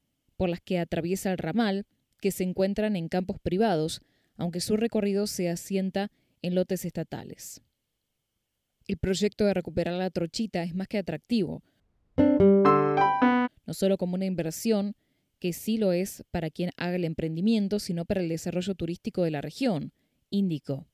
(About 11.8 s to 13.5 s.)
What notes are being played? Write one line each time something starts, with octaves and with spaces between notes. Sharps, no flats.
C4 D4
G3
D3 C6 E6
G5 B5
B3